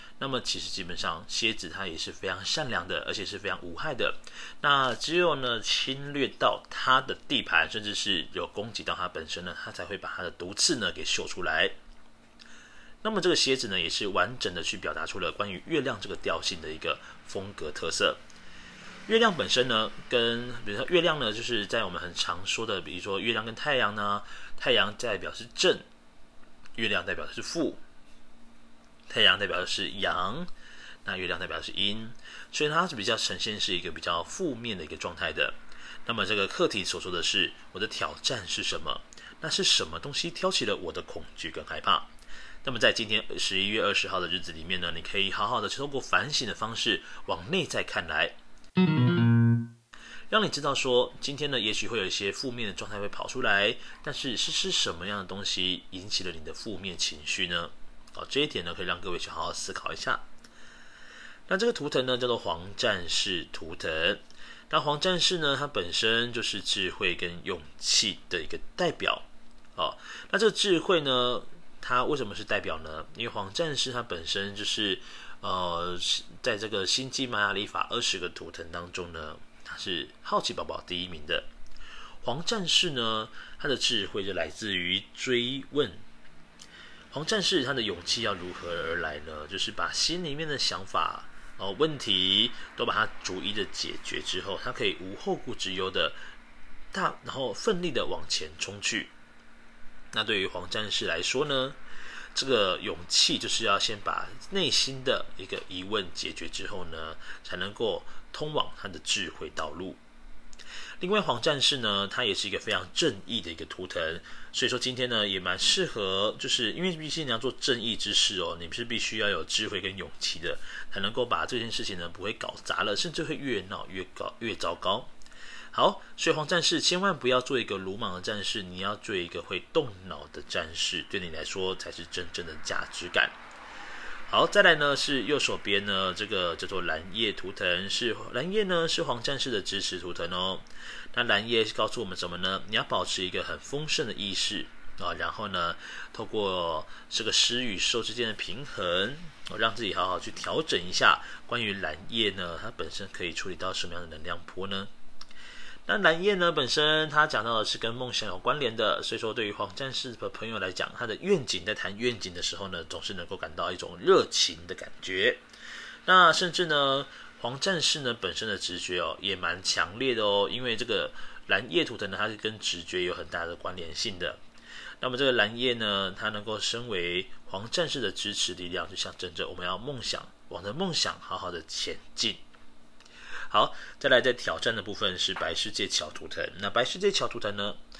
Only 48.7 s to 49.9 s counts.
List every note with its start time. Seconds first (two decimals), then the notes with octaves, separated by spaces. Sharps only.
48.77 F#3
48.87 D#3
48.97 B2
49.07 F3
49.17 A#2